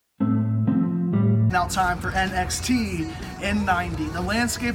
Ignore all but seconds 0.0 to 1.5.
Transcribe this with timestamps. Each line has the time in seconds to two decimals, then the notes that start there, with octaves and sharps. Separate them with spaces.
0.20 A2 A3 C4
0.67 F3 A3 C4
1.13 A2 G3